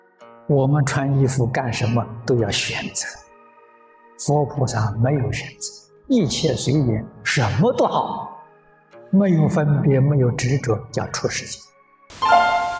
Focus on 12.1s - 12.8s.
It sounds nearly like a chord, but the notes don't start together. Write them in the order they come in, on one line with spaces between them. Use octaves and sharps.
C6 A5 F6 F5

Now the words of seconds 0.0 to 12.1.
我们穿衣服干什么都要选择，佛菩萨没有选择，一切随缘，什么都好，没有分别，没有执着，叫出世间。